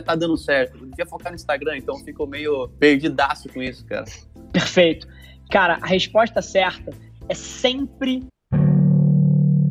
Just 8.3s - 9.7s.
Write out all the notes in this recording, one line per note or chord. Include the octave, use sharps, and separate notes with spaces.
D3 F#3 A3 A#3